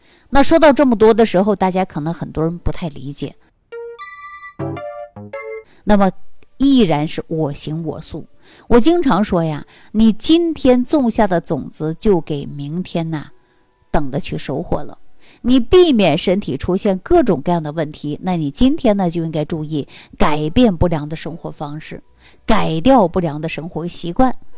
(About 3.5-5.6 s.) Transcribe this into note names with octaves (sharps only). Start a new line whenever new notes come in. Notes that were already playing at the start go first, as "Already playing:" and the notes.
A#4
D6 B6
G2 C#3 E4 G4
D5 F5
G#2
A4 C#5 C7